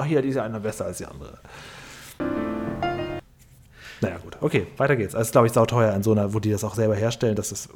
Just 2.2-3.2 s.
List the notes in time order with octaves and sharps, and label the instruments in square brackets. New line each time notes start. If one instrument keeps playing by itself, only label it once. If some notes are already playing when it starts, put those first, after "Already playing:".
Already playing: [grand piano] G2 E3 C4 D4 D#4 F4 D5
A3
F#1
F4 F5
D#4 D#5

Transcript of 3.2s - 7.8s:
Naja, gut. Okay, weiter geht's. Also, glaube ich, sauteuer in so einer, wo die das auch selber herstellen, das ist